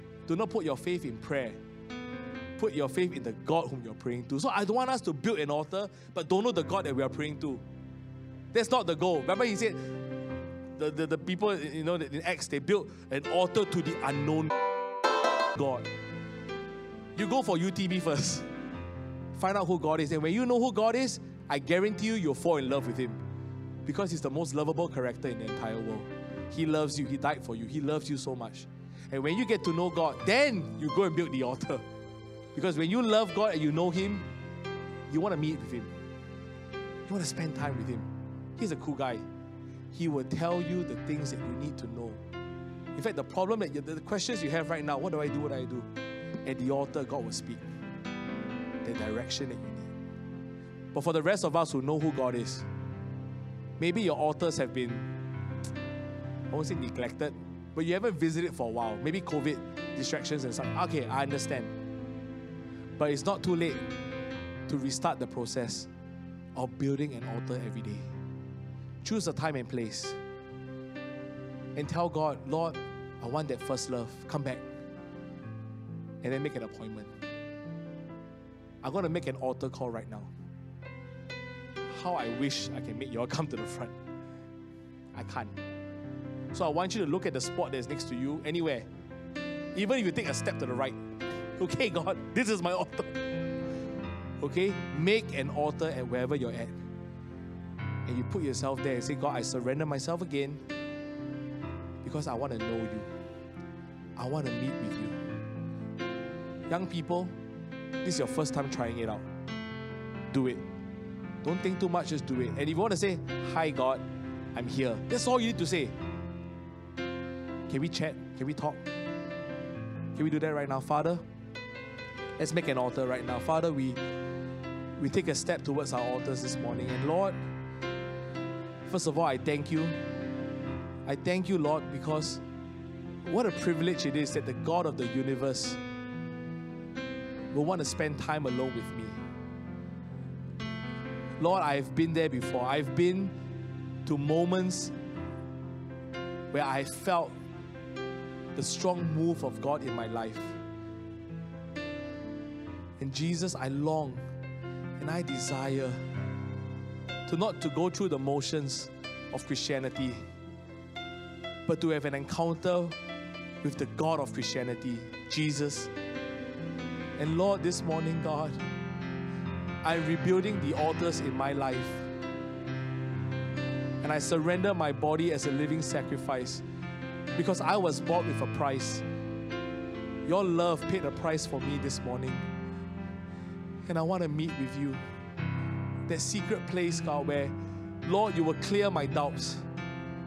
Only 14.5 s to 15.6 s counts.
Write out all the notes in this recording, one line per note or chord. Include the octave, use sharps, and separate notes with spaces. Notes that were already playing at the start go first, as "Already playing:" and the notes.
Already playing: G3 C4 B4 D5
G3 C4 A4 C5
C5 E5
C5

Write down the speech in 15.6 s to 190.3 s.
God. You go for UTB first. Find out who God is. And when you know who God is, I guarantee you, you'll fall in love with Him. Because He's the most lovable character in the entire world. He loves you. He died for you. He loves you so much. And when you get to know God, then you go and build the altar. Because when you love God and you know Him, you want to meet with Him. You want to spend time with Him. He's a cool guy. He will tell you the things that you need to know. In fact, the problem that you, the questions you have right now, what do I do? What do I do? At the altar, God will speak the direction that you need. But for the rest of us who know who God is, maybe your altars have been, I won't say neglected, but you haven't visited for a while. Maybe COVID, distractions and stuff. Okay, I understand. But it's not too late to restart the process of building an altar every day. Choose a time and place. And tell God, Lord, I want that first love. Come back. And then make an appointment. I'm going to make an altar call right now. How I wish I can make you all come to the front. I can't. So I want you to look at the spot that's next to you, anywhere. Even if you take a step to the right. Okay, God, this is my altar. Okay? Make an altar at wherever you're at. And you put yourself there and say, God, I surrender myself again because I want to know you. I want to meet with you. Young people, this is your first time trying it out. Do it. Don't think too much, just do it. And if you want to say, Hi, God, I'm here, that's all you need to say. Can we chat? Can we talk? Can we do that right now? Father, let's make an altar right now. Father, we, we take a step towards our altars this morning. And Lord, first of all, I thank you. I thank you, Lord, because what a privilege it is that the God of the universe will want to spend time alone with me. Lord, I've been there before. I've been to moments where I felt the strong move of God in my life. And Jesus, I long and I desire to not to go through the motions of Christianity, but to have an encounter with the God of Christianity, Jesus and Lord, this morning, God, I'm rebuilding the altars in my life. And I surrender my body as a living sacrifice because I was bought with a price. Your love paid a price for me this morning. And I want to meet with you. That secret place, God, where, Lord, you will clear my doubts,